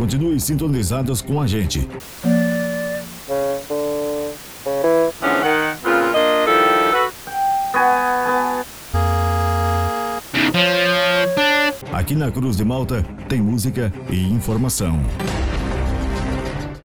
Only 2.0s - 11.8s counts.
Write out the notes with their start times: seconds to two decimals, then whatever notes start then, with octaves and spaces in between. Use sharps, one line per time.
2.24 F3 A#3 D5
3.29 C#3
3.70 D3
4.65 C#3
4.83 E3
5.22 G#2 D3 E3 F3 B3 C#4
5.43 D#3 F#5
5.84 A#2 C#3 B3 C4 F4
6.14 A#3 D4 F4 D#5
6.47 D#3 F3 G3 E4 A4
6.92 F#4 A4 B4
7.27 G5
7.74 B3 F#4 G#5
8.25 B3 G#5 A5
8.94 F2 A#3 G#4
10.34 E2 C#3 D#4
10.54 F3 C#5
11.37 D4